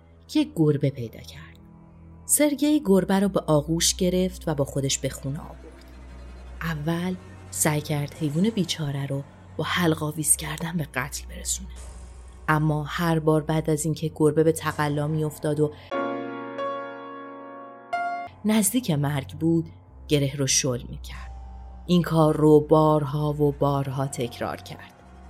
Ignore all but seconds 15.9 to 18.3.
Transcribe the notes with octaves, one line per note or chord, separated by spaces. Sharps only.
B2 A#3 C#4 F4 C#5
C#5
F5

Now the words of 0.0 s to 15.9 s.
که گربه پیدا کرد. سرگی گربه رو به آغوش گرفت و با خودش به خونه آورد. اول سعی کرد حیوان بیچاره رو با حلقاویز کردن به قتل برسونه. اما هر بار بعد از اینکه گربه به تقلا میافتاد و